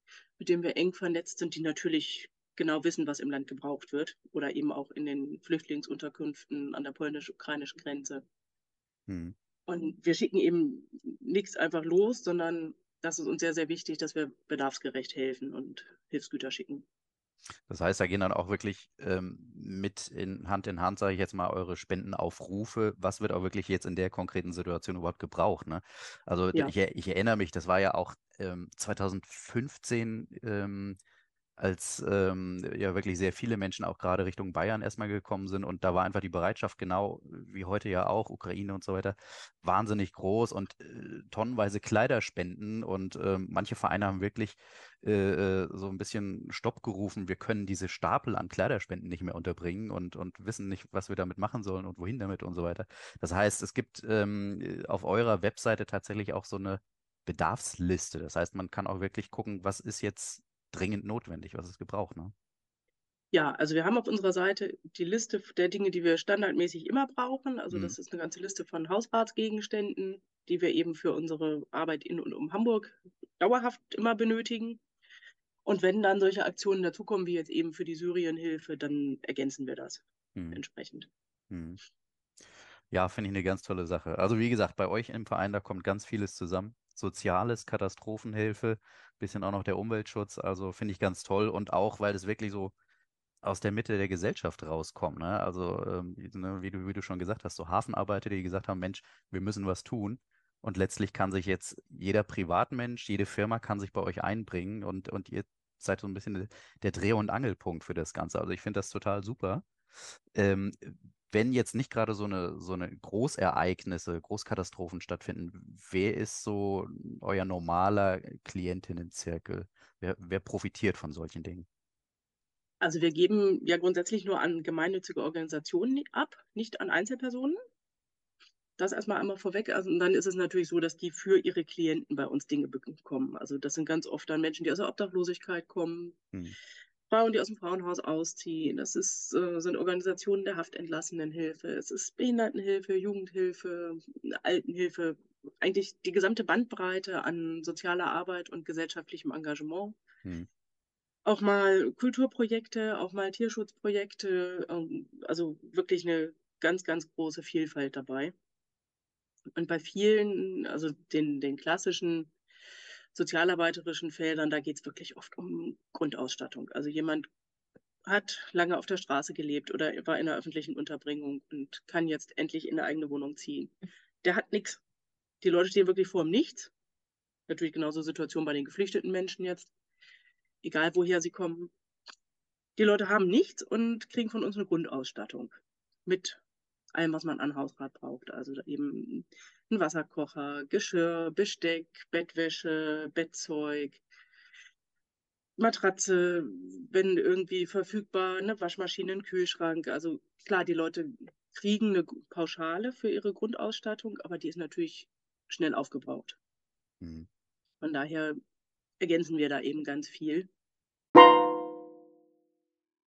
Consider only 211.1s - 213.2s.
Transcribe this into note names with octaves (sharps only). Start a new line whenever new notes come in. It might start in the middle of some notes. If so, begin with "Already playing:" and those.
D#4 F4 B4 A#5 C6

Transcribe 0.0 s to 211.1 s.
mit dem wir eng vernetzt sind, die natürlich genau wissen, was im Land gebraucht wird oder eben auch in den Flüchtlingsunterkünften an der polnisch-ukrainischen Grenze. hm. Und wir schicken eben nichts einfach los, sondern das ist uns sehr, sehr wichtig, dass wir bedarfsgerecht helfen und Hilfsgüter schicken. Das heißt, da gehen dann auch wirklich ähm, mit in Hand in Hand, sage ich jetzt mal, eure Spendenaufrufe. Was wird auch wirklich jetzt in der konkreten Situation überhaupt gebraucht? Ne? Also Ja, ich, ich erinnere mich, das war ja auch ähm, 2015 ähm, als ähm, ja wirklich sehr viele Menschen auch gerade Richtung Bayern erstmal gekommen sind und da war einfach die Bereitschaft, genau wie heute ja auch, Ukraine und so weiter, wahnsinnig groß und äh, tonnenweise Kleiderspenden und ähm, manche Vereine haben wirklich äh, äh, so ein bisschen Stopp gerufen, wir können diese Stapel an Kleiderspenden nicht mehr unterbringen und, und wissen nicht, was wir damit machen sollen und wohin damit und so weiter. Das heißt, es gibt ähm, auf eurer Webseite tatsächlich auch so eine Bedarfsliste. Das heißt, man kann auch wirklich gucken, was ist jetzt dringend notwendig, was es gebraucht, ne? ja, also wir haben auf unserer Seite die Liste der Dinge, die wir standardmäßig immer brauchen. Also Hm, das ist eine ganze Liste von Hausratsgegenständen, die wir eben für unsere Arbeit in und um Hamburg dauerhaft immer benötigen. Und wenn dann solche Aktionen dazukommen, wie jetzt eben für die Syrienhilfe, dann ergänzen wir das hm, entsprechend. hm. Ja, finde ich eine ganz tolle Sache. Also wie gesagt, bei euch im Verein, da kommt ganz vieles zusammen. Soziales, Katastrophenhilfe, bisschen auch noch der Umweltschutz. Also finde ich ganz toll und auch, weil es wirklich so aus der Mitte der Gesellschaft rauskommt. Ne? Also ähm, ne, wie du, wie du schon gesagt hast, so Hafenarbeiter, die gesagt haben, Mensch, wir müssen was tun. Und letztlich kann sich jetzt jeder Privatmensch, jede Firma kann sich bei euch einbringen und, und ihr seid so ein bisschen der Dreh- und Angelpunkt für das Ganze. Also ich finde das total super. Ähm, wenn jetzt nicht gerade so eine, so eine Großereignisse, Großkatastrophen stattfinden, wer ist so euer normaler Klientinnenzirkel? Wer, wer profitiert von solchen Dingen? Also wir geben ja grundsätzlich nur an gemeinnützige Organisationen ab, nicht an Einzelpersonen. Das erstmal einmal vorweg. Also, und dann ist es natürlich so, dass die für ihre Klienten bei uns Dinge bekommen. Also das sind ganz oft dann Menschen, die aus der Obdachlosigkeit kommen, Hm, Frauen, die aus dem Frauenhaus ausziehen. Das ist, äh, sind Organisationen der Haftentlassenenhilfe. Es ist Behindertenhilfe, Jugendhilfe, Altenhilfe. Eigentlich die gesamte Bandbreite an sozialer Arbeit und gesellschaftlichem Engagement. hm, Auch mal Kulturprojekte, auch mal Tierschutzprojekte. ähm, Also wirklich eine ganz, ganz große Vielfalt dabei. Und bei vielen, also den, den klassischen sozialarbeiterischen Feldern, da geht es wirklich oft um Grundausstattung. Also jemand hat lange auf der Straße gelebt oder war in einer öffentlichen Unterbringung und kann jetzt endlich in eine eigene Wohnung ziehen. Der hat nichts. Die Leute stehen wirklich vor dem Nichts. Natürlich genauso Situation bei den geflüchteten Menschen jetzt. Egal woher sie kommen. Die Leute haben nichts und kriegen von uns eine Grundausstattung. Mit allem, was man an Hausrat braucht. Also eben ein Wasserkocher, Geschirr, Besteck, Bettwäsche, Bettzeug, Matratze, wenn irgendwie verfügbar, eine Waschmaschine, ein Kühlschrank. Also klar, die Leute kriegen eine Pauschale für ihre Grundausstattung, aber die ist natürlich schnell aufgebraucht. Mhm. Von daher ergänzen wir da eben ganz viel